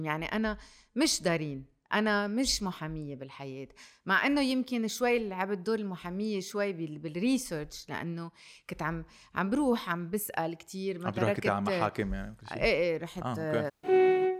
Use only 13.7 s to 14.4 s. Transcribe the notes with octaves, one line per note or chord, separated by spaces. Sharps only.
F#4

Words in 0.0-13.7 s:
يعني أنا مش دارين. أنا مش محامية بالحياة مع إنه يمكن شوي لعبت دور المحامية شوي بال- بال research لأنه كنت عم عم بروح عم بسأل كتير عم تروح كنت على محاكم يعني. إيه إيه رحت آه،.